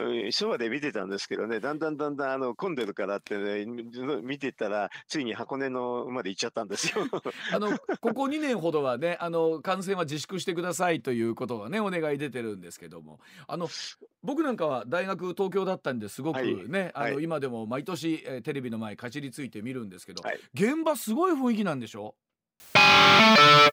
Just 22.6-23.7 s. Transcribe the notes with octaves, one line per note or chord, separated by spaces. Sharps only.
G3 G#5
A3
A4 D5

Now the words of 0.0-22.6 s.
昭和で見てたんですけどねだんだんだんだんあの混んでるからって、ね、見てたらついに箱根のまで行っちゃったんですよ。あのここ2年ほどはねあの観戦は自粛してくださいということがねお願い出てるんですけども。あの僕なんかは大学東京だったんですごくね、はい、あの、はい、今でも毎年、えー、テレビの前かじりついて見るんですけど、現場すごい雰囲気なんでしょ？